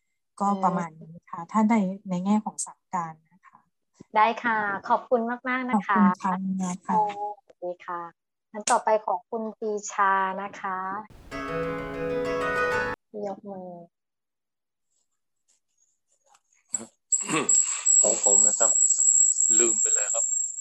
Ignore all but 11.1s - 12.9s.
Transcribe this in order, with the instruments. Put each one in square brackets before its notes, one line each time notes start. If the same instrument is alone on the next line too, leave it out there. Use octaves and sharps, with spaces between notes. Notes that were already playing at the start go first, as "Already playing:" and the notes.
[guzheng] C#3 C#5 E5
E3
G#3
C#3
E3
B3
B2 C#5 E5
F#3 D#5 F#5
C#4 B4 D#5
A2 A4 C#5